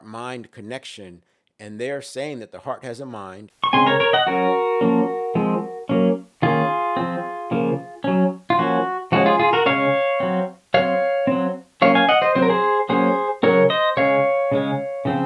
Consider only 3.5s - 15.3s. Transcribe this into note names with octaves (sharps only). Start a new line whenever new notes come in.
C#6
C#3 G#3 C4 G#5 C6
A#4 C#5
A#4 C#5
D#5 F#5
F#3 C#4 F#4 A#4
F3 A#3 C#4
F3 G#3 C4
F#3 A#3 C#4
D#3 A#3 C#4 F4 G#4
F3 C4
C#3 F3 A#3
F#3 C#4
F4
F3 A#3 C#4 F#4
F3 G#3 C#4 F#4
F4 G#4
F4 G#4
F#4 A#4
C#3 G#3 C#4 C#5 F5
F#3 C4
F#3 C4 C#5 F5
F#3 C4
F#3 A#3 C#4 C#5 F5
F5 G#5
D#5 F#5
C5 D#5
F#3 C4 C5
A#4
G#4 C5
F#3 A#3 C#4 G#4 C5
C#3 F#3 C4 A#4 C#5
C5 D#5
C#3 G#3 C#4 C#5 F5
C#3 G#3 C#4
C#3 F3 C4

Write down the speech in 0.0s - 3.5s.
mind connection. And they're saying that the heart has a mind.